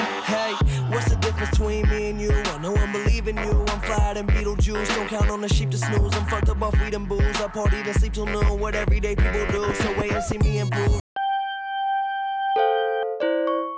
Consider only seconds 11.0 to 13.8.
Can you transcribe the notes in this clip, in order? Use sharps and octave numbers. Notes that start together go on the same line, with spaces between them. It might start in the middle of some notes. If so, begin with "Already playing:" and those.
G5
A4 C5 F5
E4 C5 D5
C#6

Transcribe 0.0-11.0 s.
Hey, what's the difference between me believing you. I'm fly than Beetlejuice. Don't count on the sheep to snooze. I'm fucked up off weed and booze. I party and sleep till noon. What everyday people do. So wait and see me improve.